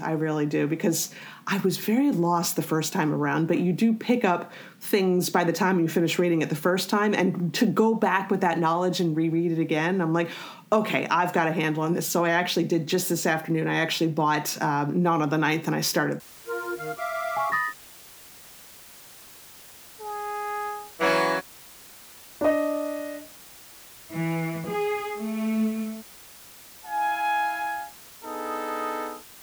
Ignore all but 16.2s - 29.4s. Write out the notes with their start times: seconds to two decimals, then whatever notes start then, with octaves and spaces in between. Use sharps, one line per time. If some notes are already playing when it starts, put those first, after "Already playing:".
16.47 F4 A#4
16.78 D#3 F5
16.98 E5 F5 D6
17.36 G#5 C#6
17.52 B5 D#6 A6 A#6
20.01 G#4
21.01 E3 F#3 A#3 C#4 C#5
22.41 D4 D#5
24.12 E3
24.68 G#4
25.17 A3
26.84 E4 F5 G#5
28.23 B3 D4 D#4 G#4 A4